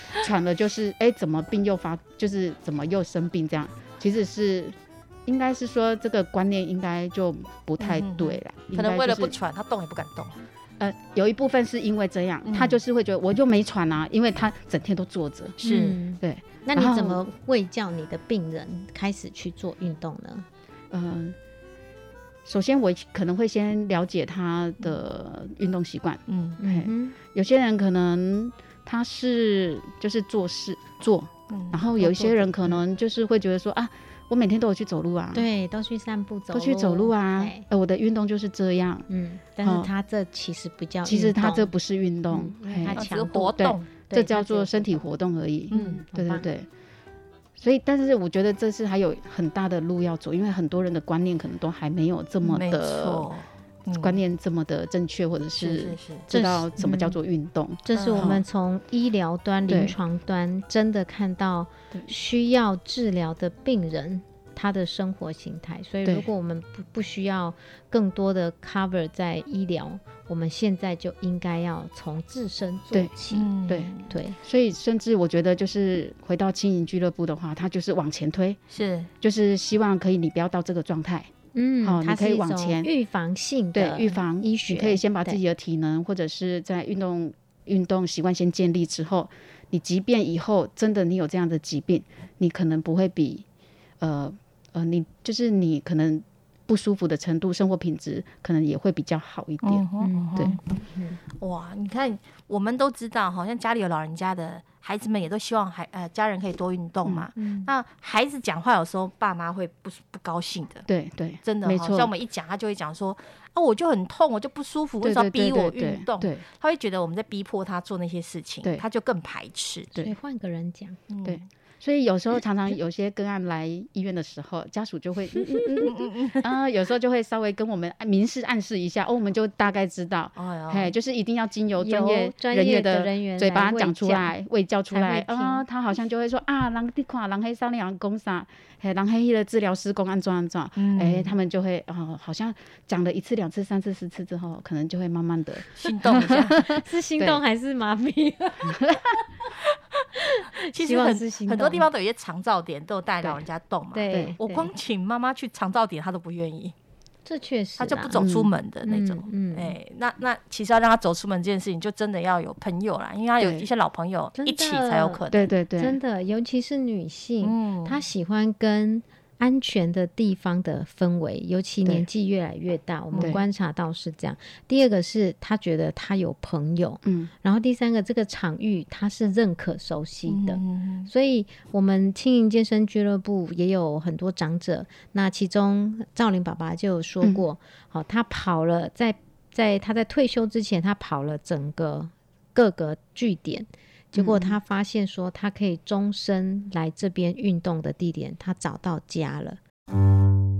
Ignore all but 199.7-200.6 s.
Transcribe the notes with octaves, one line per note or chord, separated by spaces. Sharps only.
G2